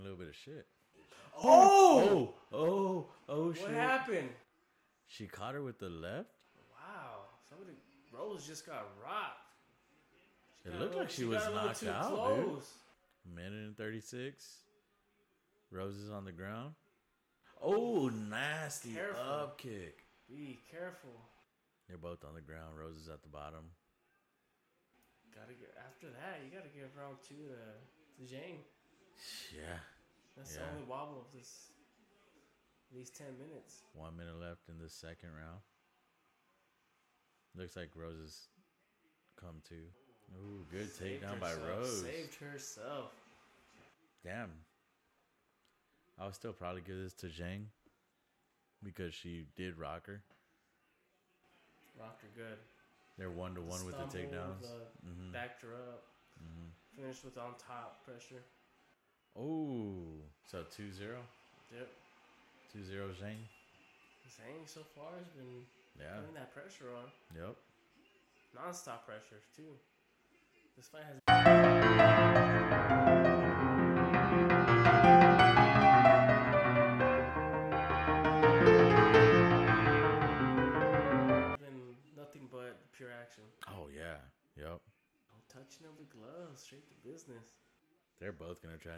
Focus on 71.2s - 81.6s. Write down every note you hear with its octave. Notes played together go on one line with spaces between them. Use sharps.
A#1 F#5
F3 E5
A#1 D#5
A2
A#1 E5
F3
A#1 D#5
A2
F#1 D#5
C3 F5
F3 E5
E2 D#5
F#1
C3
F3
E2
C2
F3
C2
A#2
C2 F5
F3 G5
C2
A#2 F#5
C#2 G#5
C#2
G5
B2
E5
B2
C#2 D#5
C#2
D5
B2
D5
B2
D#2 C5
D#2
D#3
D#3
D#2
D#2
D#3
D#3
A#1 A#4
F3
A4
A#1
G#4
A2
A#1 A4
F3
A#1
A2
D2
D#3
D2
C3
D2 B4
D#3
C5
D2
C#5
C3
F1 D5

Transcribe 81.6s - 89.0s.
been nothing but pure action. Oh, yeah. Yep. No touching of the gloves, straight to business. They're both going to try